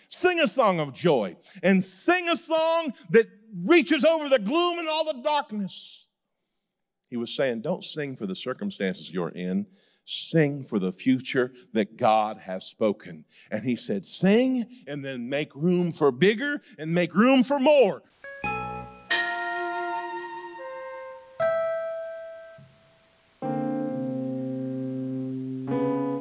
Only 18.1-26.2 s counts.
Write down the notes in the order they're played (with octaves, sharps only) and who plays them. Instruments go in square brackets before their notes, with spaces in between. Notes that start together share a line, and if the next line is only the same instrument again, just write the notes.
[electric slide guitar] C#5
[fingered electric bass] B1 [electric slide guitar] A4 G#5
[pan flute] F4 [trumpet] F5 [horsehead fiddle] A#5 [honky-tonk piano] A#6
[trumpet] C5
[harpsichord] E5 G5
[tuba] D3 [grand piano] A#3 C4
[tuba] C3
[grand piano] C#3 B3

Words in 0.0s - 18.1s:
Sing a song of joy. And sing a song that reaches over the gloom and all the darkness. He was saying, don't sing for the circumstances you're in. Sing for the future that God has spoken. And he said, sing and then make room for bigger and make room for more.